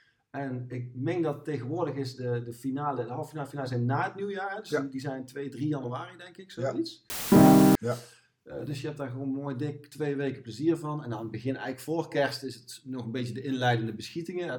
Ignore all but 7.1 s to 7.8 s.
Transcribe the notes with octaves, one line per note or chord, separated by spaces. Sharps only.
C3 D#3 G3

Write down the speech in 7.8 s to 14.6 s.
Ja. Eh, dus je hebt daar gewoon mooi dik twee weken plezier van. En aan het begin, eigenlijk voor kerst, is het nog een beetje de inleidende beschietingen.